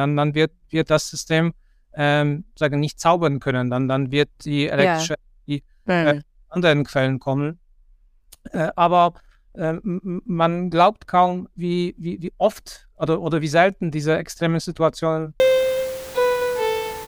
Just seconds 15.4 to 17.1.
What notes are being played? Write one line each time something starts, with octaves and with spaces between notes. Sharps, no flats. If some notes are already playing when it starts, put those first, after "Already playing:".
Already playing: C5
B4
A4